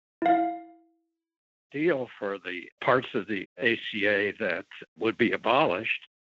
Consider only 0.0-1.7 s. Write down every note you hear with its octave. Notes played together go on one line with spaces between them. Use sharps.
E4 F5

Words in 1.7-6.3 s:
deal for the parts of the ACA that would be abolished.